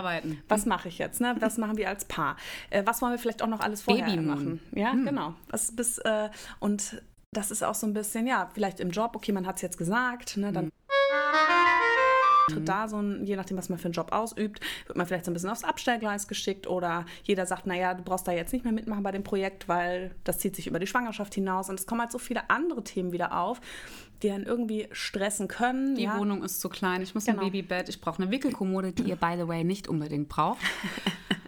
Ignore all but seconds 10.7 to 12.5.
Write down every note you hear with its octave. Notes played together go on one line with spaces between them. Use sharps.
C#5
D4
D#4
F4
B5
A#4
C5
D6